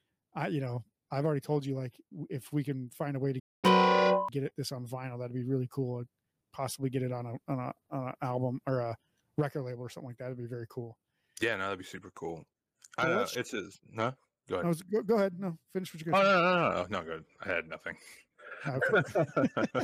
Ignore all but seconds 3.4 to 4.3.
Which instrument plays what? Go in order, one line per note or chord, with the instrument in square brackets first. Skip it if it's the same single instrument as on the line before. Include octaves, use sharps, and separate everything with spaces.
[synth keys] F#3 [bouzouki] C4 D4 F#4 [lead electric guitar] A#4 B4 [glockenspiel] B5 C6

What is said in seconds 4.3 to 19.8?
get it this on vinyl, that'd be really cool. I'd possibly get it on a on a, on a album or a record label or something like that. It'd be very cool. yeah no that'd be super cool i know let's- it's is no go ahead was, go, go ahead. No, finish what you're oh going no no no no no good i had nothing I